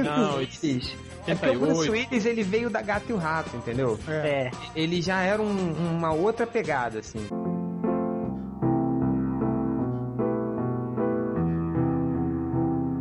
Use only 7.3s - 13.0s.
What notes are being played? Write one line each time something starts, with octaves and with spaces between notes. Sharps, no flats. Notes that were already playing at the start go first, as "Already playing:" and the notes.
Already playing: F3 A3 C4 F4
F3
A3 C4 F4
C2
C3 E3 A3 E4
C2
C3 E3 A3 E4
B2
A3 E4 G4 B4
B2
A3 E4 G4 B4
E2
C3 E3
E2
C3 E3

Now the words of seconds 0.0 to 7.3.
Não, Willis. É porque o Bruce 88. Willis, ele veio da Gato e o Rato, entendeu? É. Ele já era um- uma outra pegada, assim.